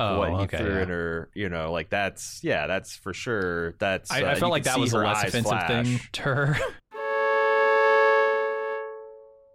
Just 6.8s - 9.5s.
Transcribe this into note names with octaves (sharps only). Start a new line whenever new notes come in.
A4 C#5